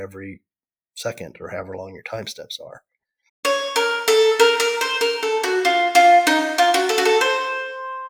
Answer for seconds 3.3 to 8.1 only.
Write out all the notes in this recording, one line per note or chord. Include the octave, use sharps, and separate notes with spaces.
C#5
A#4
A4
A#4
A#4
C5
A#4
A4
F#4
F4
F4
D#4
F4
F#4
A4
F#4
A4
C5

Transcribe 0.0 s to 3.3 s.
every second or however long your time steps are.